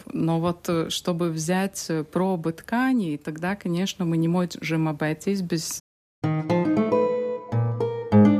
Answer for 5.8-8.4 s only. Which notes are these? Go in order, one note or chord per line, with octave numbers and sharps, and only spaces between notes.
D#3
F3
D#4
A3
B4
A#2
A#4
G#2
D4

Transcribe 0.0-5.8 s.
Но вот э, чтобы взять э, пробы тканей, тогда, конечно, мы не можем обойтись без